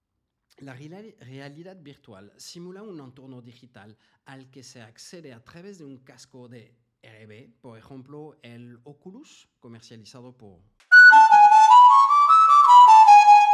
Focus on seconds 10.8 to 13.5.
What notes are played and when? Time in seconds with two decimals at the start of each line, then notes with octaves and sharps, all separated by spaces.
10.92 F#6
11.12 A5
11.31 G#5
11.50 A5
11.70 B5
11.90 C#6
12.09 D6
12.28 E6
12.48 D6
12.63 C#6
12.67 B5
12.87 A5
13.07 G#5
13.27 G#5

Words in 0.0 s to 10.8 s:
La realidad virtual simula un entorno digital al que se accede a través de un casco de RB, por ejemplo el Oculus, comercializado por,